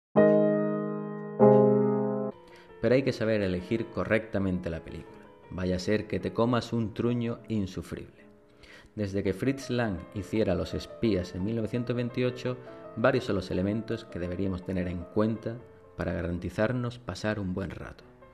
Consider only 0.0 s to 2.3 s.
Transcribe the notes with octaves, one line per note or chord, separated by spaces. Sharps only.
D#3 G#3 D#4 A#4 D#5
C3 G#3 C4 G#4 D#5